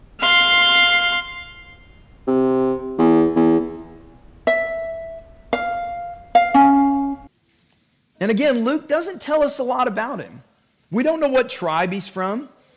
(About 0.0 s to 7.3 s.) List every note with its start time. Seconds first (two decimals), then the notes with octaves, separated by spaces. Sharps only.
0.21 F5 C6
2.27 C3
2.99 E2
3.36 E2
4.47 E5
5.53 F5
6.35 F5
6.54 C#4